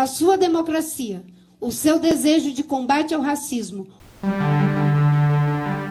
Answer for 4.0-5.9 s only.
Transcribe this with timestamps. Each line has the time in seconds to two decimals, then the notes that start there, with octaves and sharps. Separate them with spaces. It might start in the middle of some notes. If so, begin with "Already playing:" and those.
4.23 G3
4.40 D3
4.59 G3
4.77 D3
4.94 D3
5.12 D3
5.29 D3
5.47 D3
5.65 G3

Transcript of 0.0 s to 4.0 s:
a sua democracia, o seu desejo de combate ao racismo,